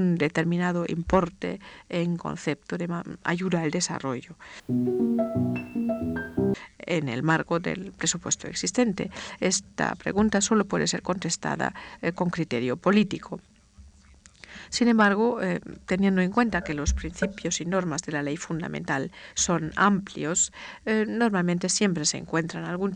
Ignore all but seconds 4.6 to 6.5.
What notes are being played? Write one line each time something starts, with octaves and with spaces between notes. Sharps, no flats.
B2
F#4
A#3
E5
B1
E7
A#3
E5
E2
G6
C2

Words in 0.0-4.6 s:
determinado importe en concepto de ayuda al desarrollo